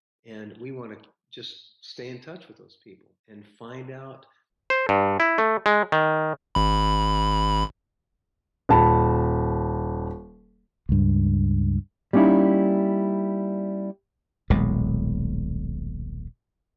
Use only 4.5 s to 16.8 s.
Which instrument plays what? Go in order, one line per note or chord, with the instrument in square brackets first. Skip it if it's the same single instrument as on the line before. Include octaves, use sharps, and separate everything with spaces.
[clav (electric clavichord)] C5
G2
E4
A3
G#3
D#3
[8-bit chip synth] G#1 B5
[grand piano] D#1 A5 B5
[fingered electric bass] C#2 G2
[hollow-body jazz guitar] G3 A#3 C#4 D#4 E4
[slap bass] D#1 B1 A#2 G#3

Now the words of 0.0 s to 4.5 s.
and we want to just stay in touch with those people and find out,